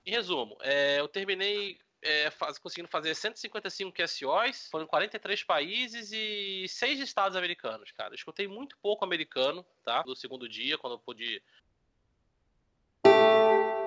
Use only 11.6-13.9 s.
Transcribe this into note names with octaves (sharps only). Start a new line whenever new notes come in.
A3 G4